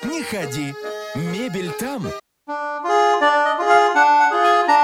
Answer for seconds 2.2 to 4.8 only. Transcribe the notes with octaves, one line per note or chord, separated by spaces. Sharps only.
D4
F4 G#4
D4 D5
D#5
F4 G#4
F5
D4 F#5
F#5
F4 G#4
G#5
D4 A#5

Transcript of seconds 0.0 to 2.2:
не ходи. Мебель там,